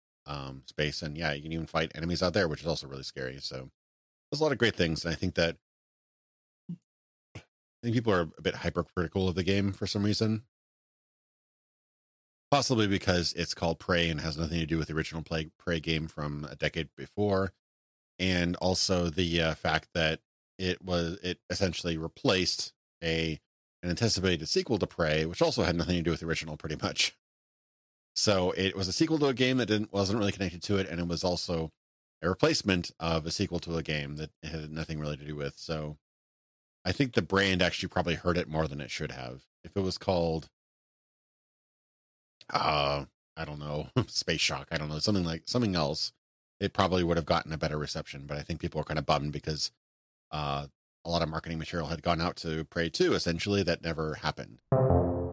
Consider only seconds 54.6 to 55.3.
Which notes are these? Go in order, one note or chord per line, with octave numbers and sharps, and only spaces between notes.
C3
F2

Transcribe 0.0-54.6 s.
um, space. And yeah, you can even fight enemies out there, which is also really scary. So there's a lot of great things. And I think that I think people are a bit hypercritical of the game for some reason. Possibly because it's called Prey and has nothing to do with the original Prey, Prey game from a decade before. And also the uh, fact that it was it essentially replaced a an anticipated sequel to Prey, which also had nothing to do with the original pretty much. So it was a sequel to a game that didn't wasn't really connected to it, and it was also a replacement of a sequel to a game that had nothing really to do with. So I think the brand actually probably hurt it more than it should have. If it was called uh I don't know, Space Shock, I don't know, something like something else, it probably would have gotten a better reception. But I think people are kind of bummed because uh a lot of marketing material had gone out to Prey 2 essentially that never happened.